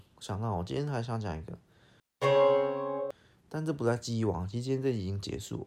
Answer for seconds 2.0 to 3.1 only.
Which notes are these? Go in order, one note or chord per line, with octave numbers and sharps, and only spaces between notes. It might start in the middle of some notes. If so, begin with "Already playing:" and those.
C#3 C4 C5 C#5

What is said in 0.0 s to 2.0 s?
想到我今天还想讲一个。